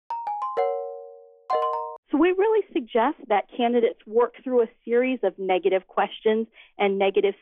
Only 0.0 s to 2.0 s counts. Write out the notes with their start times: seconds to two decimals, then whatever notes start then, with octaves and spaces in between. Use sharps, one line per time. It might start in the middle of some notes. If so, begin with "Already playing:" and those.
0.10 A#5
0.27 G#5
0.42 C6
0.57 A#4 C#5 F#5
1.50 A#4 D#5 F#5 C6
1.62 C6
1.73 A#5